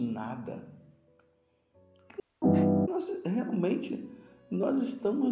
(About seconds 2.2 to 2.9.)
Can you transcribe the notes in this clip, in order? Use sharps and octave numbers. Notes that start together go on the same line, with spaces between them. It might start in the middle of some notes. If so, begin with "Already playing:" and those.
G2 E3 G3 B3 D#4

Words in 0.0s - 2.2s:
nada. Que